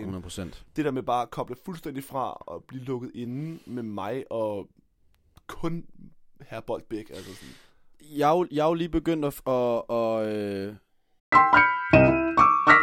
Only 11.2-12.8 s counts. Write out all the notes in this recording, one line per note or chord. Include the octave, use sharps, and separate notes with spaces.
G5 C6 E6 B6
B5 F6 G6 C#7
C2 D#5 D#7 E7
E4
C#6 D6 E6
C#6 D6 E6 F6 A#6 B6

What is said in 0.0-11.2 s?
100 procent. Det der med bare at koble fuldstændig fra og blive lukket inde med mig og kun herr Boldbæk. Altså sådan. Jeg, jeg er jo lige begyndt at, at, at, øh,